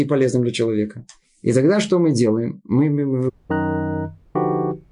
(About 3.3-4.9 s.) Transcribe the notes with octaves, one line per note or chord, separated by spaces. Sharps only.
F#2 D#3 D#5 A#5 F#6
D3 F3 D#4 F#4 G4 B4